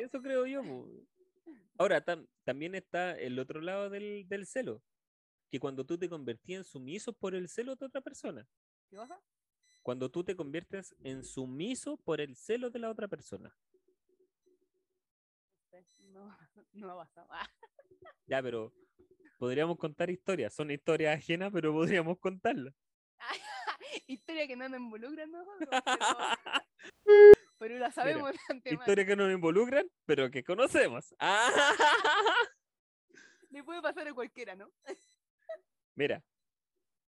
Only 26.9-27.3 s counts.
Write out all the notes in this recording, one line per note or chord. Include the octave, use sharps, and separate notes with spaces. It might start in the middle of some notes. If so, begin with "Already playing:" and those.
G#4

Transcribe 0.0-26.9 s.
eso creo yo. Ahora, tam- también está el otro lado del, del celo, que cuando tú te convertías en sumiso por el celo de otra persona, ¿Qué cosa? cuando tú te conviertes en sumiso por el celo de la otra persona. No, no ha pasado. Ah, Ya, pero podríamos contar historias, son historias ajenas, pero podríamos contarlas. historia que no nos involucra a nosotros, pero,